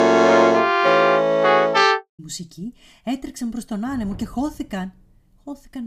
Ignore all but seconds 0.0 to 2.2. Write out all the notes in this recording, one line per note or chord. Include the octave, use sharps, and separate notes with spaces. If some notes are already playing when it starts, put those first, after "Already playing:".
Already playing: A#2 F#3 A3 C#4
D#4 F4
F4 G4
E3 A3 C#4
F#4 G#4
G4 A4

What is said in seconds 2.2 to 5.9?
μουσικοί έτρεξαν προς τον άνεμο και χώθηκαν, χώθηκαν